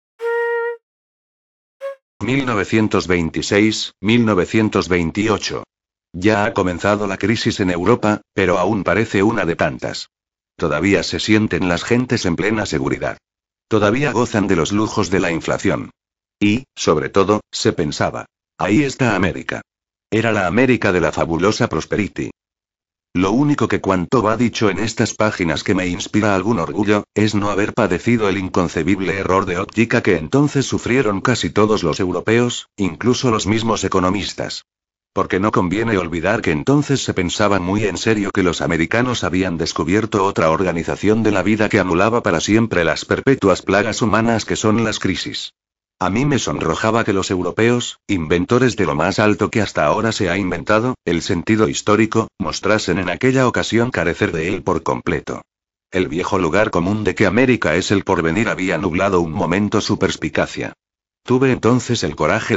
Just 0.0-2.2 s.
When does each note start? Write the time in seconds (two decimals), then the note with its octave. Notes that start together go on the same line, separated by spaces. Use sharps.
0.21 A#4
1.81 C#5